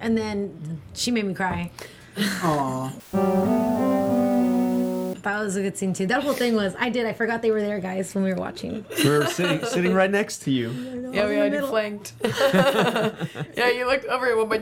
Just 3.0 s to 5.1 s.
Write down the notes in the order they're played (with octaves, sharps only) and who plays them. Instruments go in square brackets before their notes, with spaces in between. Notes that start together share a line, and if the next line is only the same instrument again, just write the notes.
[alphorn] F#3 [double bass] G3
[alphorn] A3 [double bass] B3
[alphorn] G3 [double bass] C4
[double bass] B3
[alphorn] F#3